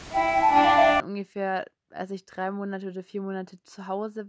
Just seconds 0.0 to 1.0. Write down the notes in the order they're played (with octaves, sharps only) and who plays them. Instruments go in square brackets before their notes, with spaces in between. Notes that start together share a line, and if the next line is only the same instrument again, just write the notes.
[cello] E4 [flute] G5
[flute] G5
A5
[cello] D4 [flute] G5
[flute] F5
E5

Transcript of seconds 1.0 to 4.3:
ungefähr, als ich drei Monate oder vier Monate zu Hause